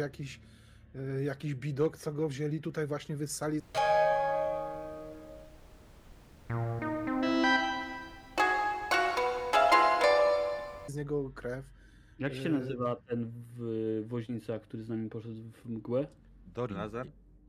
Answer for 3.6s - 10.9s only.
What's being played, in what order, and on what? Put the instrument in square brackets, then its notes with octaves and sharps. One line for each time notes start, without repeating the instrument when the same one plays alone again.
[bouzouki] D#3 D#4 C#5 G#5
[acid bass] A#2
D#4
C4
[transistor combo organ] E4
G5 B5
[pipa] F#4 G#4
F#4 F5 F#5 C#6
B3
C#3 G#4 E5 F5
G#3 B3 F4 C6
B3 D5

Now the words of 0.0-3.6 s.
jakiś, y, jakiś bidok, co go wzięli tutaj właśnie, wyssali